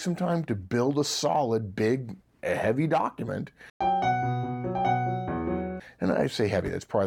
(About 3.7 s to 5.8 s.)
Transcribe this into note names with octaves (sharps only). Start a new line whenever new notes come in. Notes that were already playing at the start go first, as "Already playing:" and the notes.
F#3 G5
B2 F#5
B2
B2
F#3
G5
B2 F#5
F#3
E2
F#3